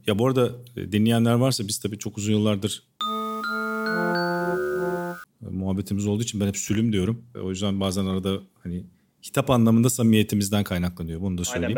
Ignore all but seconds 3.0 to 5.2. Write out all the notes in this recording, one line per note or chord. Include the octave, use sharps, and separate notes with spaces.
A3 D#6
A3 F6
F3 F#6
G6
D2
F3